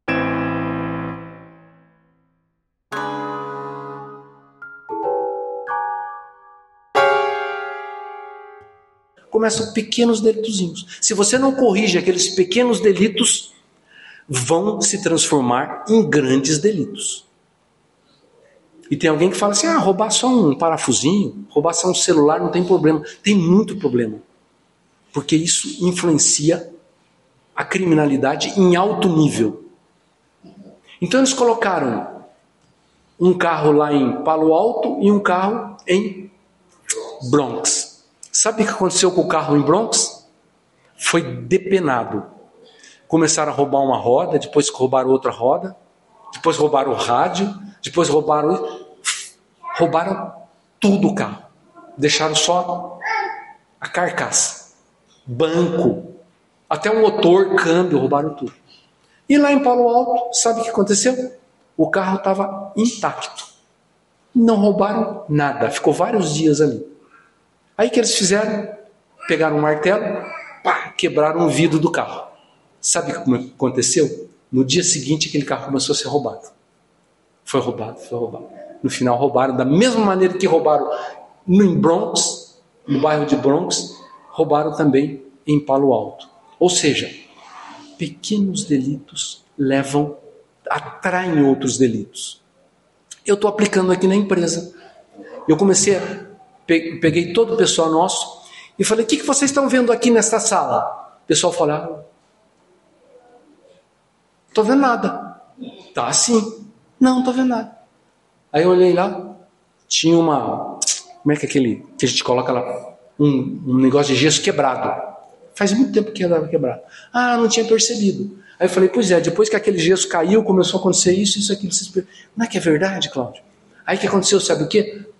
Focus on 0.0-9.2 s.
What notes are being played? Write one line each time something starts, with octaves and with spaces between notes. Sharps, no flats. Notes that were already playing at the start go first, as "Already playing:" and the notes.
A1 E3 C4 G#6 D7 E7
C#3 G#3 D4 B4 G#5
F6
E4 G#4 A4 A5
G4 B4 C#5 G5 G#5
G#5 A#5 C#6 D6 F#6 G#6
G4 G#4 C#5 F5 G5